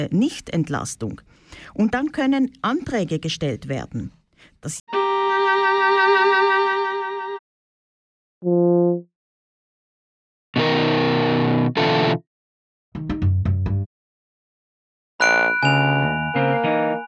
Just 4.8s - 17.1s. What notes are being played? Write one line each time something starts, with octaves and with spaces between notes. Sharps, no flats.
G4 A#5
F3
B2 D#3 A#4
B2 D3 E3 E4 F4 A4
D#3
D#4
F#2
F#2
G2
A#1 B5 F#6 D7
D2 C#3 G#5 F7
D#2
C#3 A#3 C4
E3 D#4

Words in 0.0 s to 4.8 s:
äh, Nichtentlastung. Und dann können Anträge gestellt werden. Das